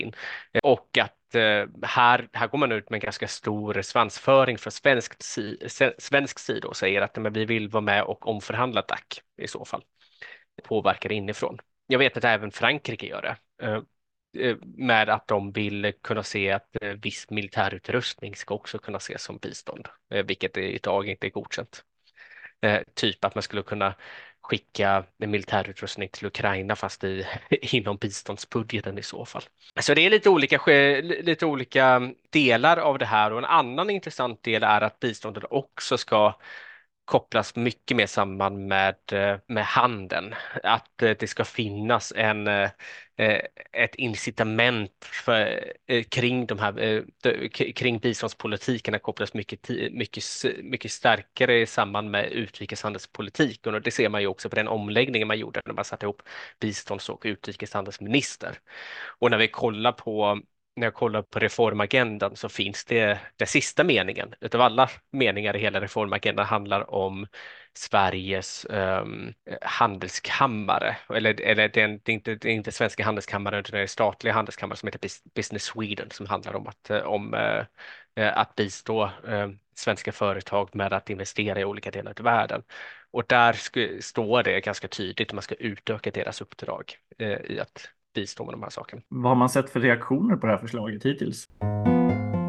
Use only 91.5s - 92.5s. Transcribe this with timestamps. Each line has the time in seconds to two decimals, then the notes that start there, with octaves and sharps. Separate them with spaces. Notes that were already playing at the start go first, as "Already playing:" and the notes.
91.61 G#2
91.85 F3 B3
92.09 G#2 F5
92.33 F3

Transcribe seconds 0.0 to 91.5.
in. Och att eh, här, här går man ut med en ganska stor svansföring från svensk, svensk sida och säger att men vi vill vara med och omförhandla DAC i så fall. Det Påverkar inifrån. Jag vet att även Frankrike gör det. Eh, Eh, med att de vill kunna se att eh, viss militärutrustning ska också kunna ses som bistånd, eh, vilket idag inte är godkänt. Typ att man skulle kunna skicka militärutrustning till Ukraina fast i, inom biståndsbudgeten i så fall. Så det är lite olika, lite olika delar av det här och en annan intressant del är att biståndet också ska kopplas mycket mer samman med, eh, med handeln. Att eh, det ska finnas en, eh, ett incitament för, kring, de här, kring biståndspolitiken det kopplas mycket, mycket, mycket starkare i samband med utrikeshandelspolitiken och det ser man ju också på den omläggningen man gjorde när man satte ihop bistånds och utrikeshandelsminister. Och när vi kollar på när jag kollar på reformagendan så finns det den sista meningen utav alla meningar i hela reformagendan handlar om Sveriges um, handelskammare, eller, eller det, är, det, är inte, det är inte svenska handelskammaren utan det är statliga handelskammare som heter Business Sweden som handlar om att, eh, om, uh, att bistå uh, svenska företag med att investera i olika delar av världen. Och där står det ganska tydligt att man ska utöka deras uppdrag uh, i att bistå med de här sakerna. Vad har man sett för reaktioner på det här förslaget hittills?